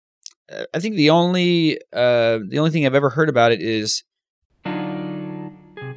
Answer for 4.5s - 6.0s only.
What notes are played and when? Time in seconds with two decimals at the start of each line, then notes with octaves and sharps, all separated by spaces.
4.65 D3 F#3 D4 D#4 F4
5.77 C3 G#4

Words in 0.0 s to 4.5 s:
I think the only uh, the only thing I've ever heard about it is